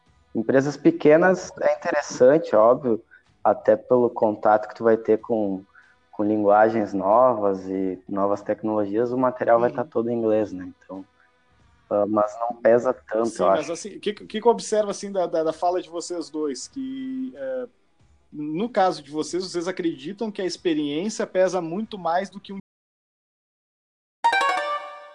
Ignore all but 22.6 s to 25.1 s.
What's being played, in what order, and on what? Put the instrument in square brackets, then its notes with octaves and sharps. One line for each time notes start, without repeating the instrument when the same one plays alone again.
[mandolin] A#5
G5
C#5
F#5
D5